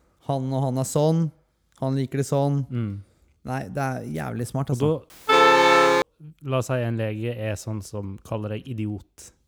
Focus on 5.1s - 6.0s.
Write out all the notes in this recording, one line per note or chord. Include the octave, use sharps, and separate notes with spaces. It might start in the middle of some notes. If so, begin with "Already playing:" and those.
C#3 F3 A4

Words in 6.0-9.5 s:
da, la oss si en lege er sånn som kaller deg idiot.